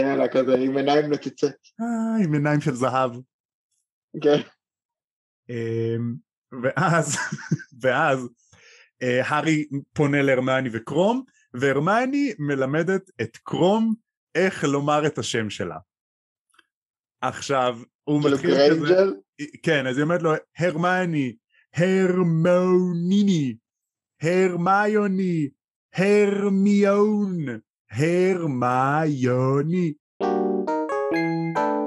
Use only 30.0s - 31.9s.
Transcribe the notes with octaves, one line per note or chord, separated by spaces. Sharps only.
G3 A#3 D4 F#4 G4
D#4 A#4
G#4 C#5
E3 G#5 C7
A3 D4 A4 B4 G5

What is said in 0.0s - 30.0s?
עליה כזה עם עיניים נוצצות. אה, עם עיניים של זהב. כן. אמ, ואז, ואז אה, הארי פונה להרמני וקרום, והרמני מלמדת את קרום איך לומר את השם שלה. עכשיו, הוא מתחיל כזה... כן, אז היא אומרת לו, הרמני, הרמוניני, הרמיוני, הרמיון, הרמיוני,